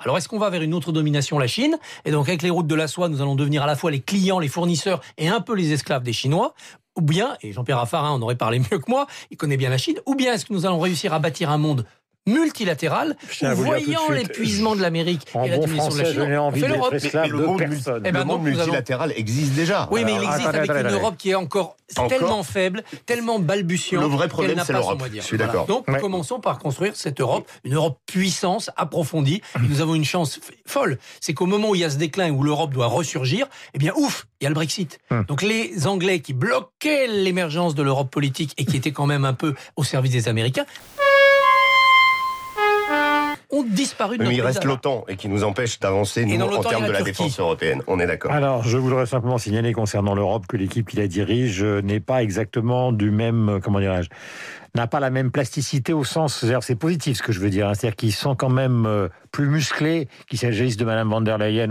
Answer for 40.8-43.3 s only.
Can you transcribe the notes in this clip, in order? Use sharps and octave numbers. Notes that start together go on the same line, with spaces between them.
C#5
C6
G#4
D4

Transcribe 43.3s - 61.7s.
ont disparu de notre l'OTAN et qui nous empêche d'avancer, nous, en termes de la défense européenne. On est d'accord. Alors, je voudrais simplement signaler concernant l'Europe que l'équipe qui la dirige n'est pas exactement du même, comment dirais-je, n'a pas la même plasticité au sens, c'est positif ce que je veux dire, hein. c'est-à-dire qu'ils sont quand même euh, plus musclés, qu'il s'agisse de Madame van der Leyen